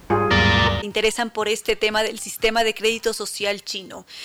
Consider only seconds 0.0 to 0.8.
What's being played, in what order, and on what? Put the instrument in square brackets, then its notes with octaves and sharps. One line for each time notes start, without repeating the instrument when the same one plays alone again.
[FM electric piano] G#2 [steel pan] G3 F4 G#4
[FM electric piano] D2 G2 F#3 [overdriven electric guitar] A#4 D5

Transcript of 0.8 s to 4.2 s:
interesan por este tema del sistema de crédito social chino.